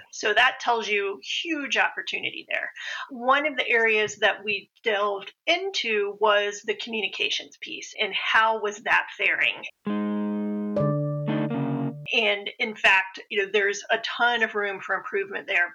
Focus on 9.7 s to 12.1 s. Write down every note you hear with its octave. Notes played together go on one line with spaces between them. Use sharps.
G#3 D#4
D3 D5
A3 D4 D#4
C#3 A#3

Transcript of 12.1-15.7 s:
And in fact, you know, there's a ton of room for improvement there.